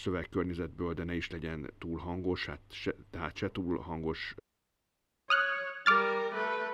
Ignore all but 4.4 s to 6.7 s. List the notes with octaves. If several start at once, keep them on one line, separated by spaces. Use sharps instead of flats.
C#5 D#6 F6 F#6
G3 A#4 D6 F6 A6
A3 B4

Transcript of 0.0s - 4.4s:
szövegkörnyezetből, de ne is legyen túl hangos, hát se, tehát se túl hangos,